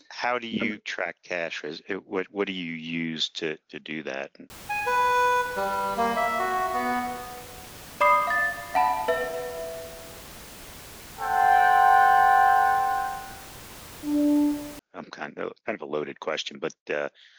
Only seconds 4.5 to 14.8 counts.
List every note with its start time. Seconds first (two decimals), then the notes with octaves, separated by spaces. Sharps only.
4.69 G#5
4.86 B4
5.56 G3
5.97 A#3
6.16 E5
6.39 F#4
6.74 B3
8.01 D5 B5 D6 D#6 C7
8.27 F5 A6
8.74 E5 F#5 A5 B5
9.08 B4 E5
11.19 A4 C5 F#5 G5
14.04 D4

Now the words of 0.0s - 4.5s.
How do you track cash? What what do you use to to do that?